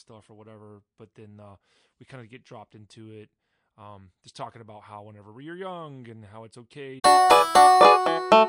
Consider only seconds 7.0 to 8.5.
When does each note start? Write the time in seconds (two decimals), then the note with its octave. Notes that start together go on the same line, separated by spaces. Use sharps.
7.04 D4 F#4
7.30 E4 G#4 B4 D5
7.55 D4 F#4
7.81 G#4 B4 D5
8.06 E3
8.32 A3